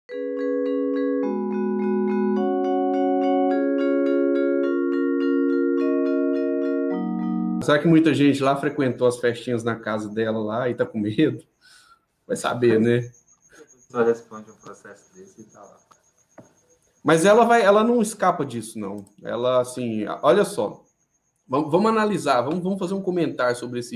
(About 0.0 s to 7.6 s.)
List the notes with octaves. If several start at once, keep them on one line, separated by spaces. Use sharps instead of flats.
C#4 G#4 B4
C#4 G#4 B4
C#4 G#4 B4
C#4 G#4 B4
G#3 B3 F#4
G#3 B3 F#4
G#3 B3 F#4
G#3 B3 F#4
C#4 F#4 C#5 F#5
C#4 F#4 C#5 F#5
C#4 F#4 C#5 F#5
C#4 F#4 C#5 F#5
C#4 F4 G#4 C#5
C#4 F4 G#4 C#5
C#4 F4 G#4 C#5
C#4 F4 G#4 C#5
C#4 F4 A#4
C#4 F4 A#4
C#4 F4 A#4
C#4 F4 A#4
C#4 F4 A#4 D#5
C#4 F4 A#4 D#5
C#4 F4 A#4 D#5
C#4 F4 A#4 D#5
F#3 A#3 D#4
F#3 A#3 D#4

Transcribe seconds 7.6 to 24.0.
Será que muita gente lá frequentou as festinhas na casa dela lá e está com medo? Vai saber, né? só responde um processo desse e tá lá. Mas ela vai, ela não escapa disso, não. Ela, assim, olha só. Vamos, vamos analisar, vamos, vamos fazer um comentário sobre esse